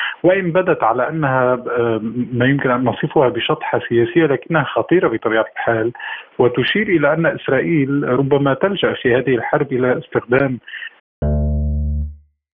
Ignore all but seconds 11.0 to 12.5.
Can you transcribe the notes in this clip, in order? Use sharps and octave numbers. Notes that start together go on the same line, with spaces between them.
D2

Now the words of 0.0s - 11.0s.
وإن بدت على أنها ما يمكن أن نصفها بشطحة سياسية لكنها خطيرة بطبيعة الحال وتشير إلى أن إسرائيل ربما تلجأ في هذه الحرب إلى استخدام